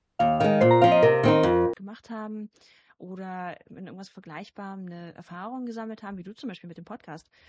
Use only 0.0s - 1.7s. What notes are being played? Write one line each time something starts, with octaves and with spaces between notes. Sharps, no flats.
D#2 F5
D#3 G#3 F5
A#2 C5
A#5
F3 C4 F5
D#5
C3 A#4
D#3 C4 D#4
F2